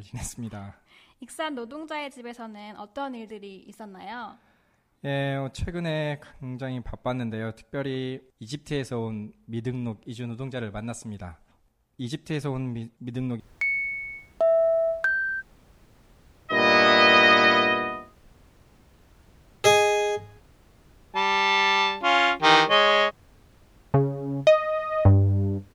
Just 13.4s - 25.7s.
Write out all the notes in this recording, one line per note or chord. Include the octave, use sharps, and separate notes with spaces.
C#7
E5
G6
G2 A#2 B3 E4 D#5
G#4 D#5 G#5
G3 A5
C#4 F4
D#3 E3 G4
G#3 C#5 D#5
C#3
D#5
G2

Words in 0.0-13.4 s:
지냈습니다. 익산 노동자의 집에서는 어떤 일들이 있었나요? 예, 어, 최근에 굉장히 바빴는데요. 특별히 이집트에서 온 미등록 이주 노동자를 만났습니다. 이집트에서 온 미, 미등록